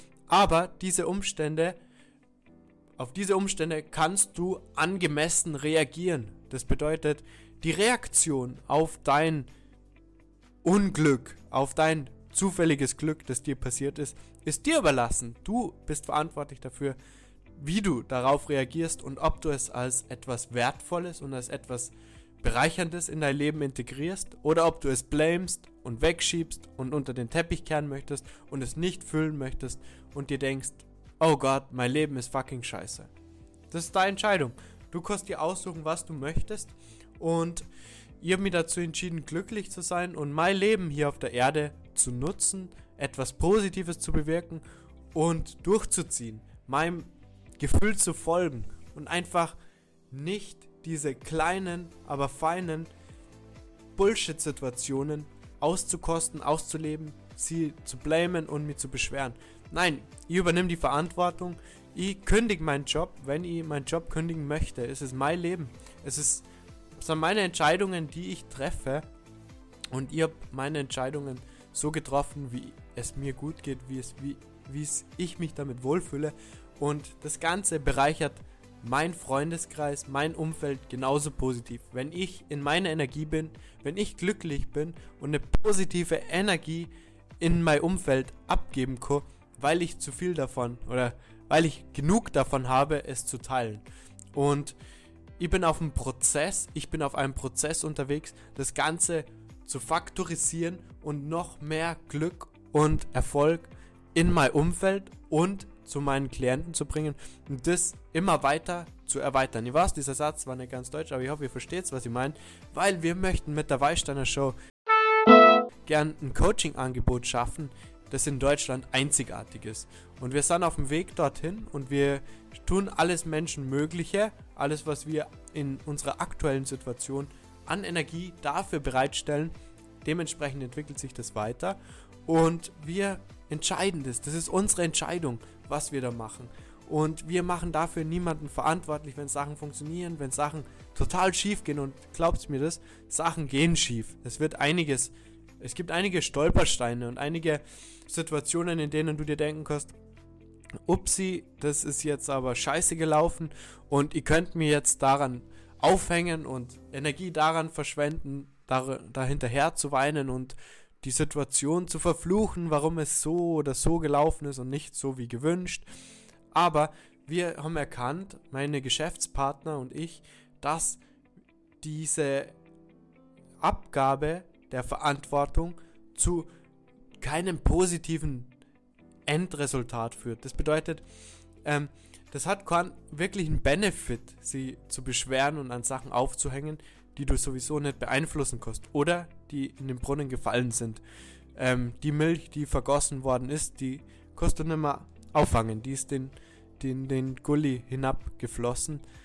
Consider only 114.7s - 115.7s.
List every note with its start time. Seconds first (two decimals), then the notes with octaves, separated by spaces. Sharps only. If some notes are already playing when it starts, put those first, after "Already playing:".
114.88 A4
115.27 A3 B3 F4 E5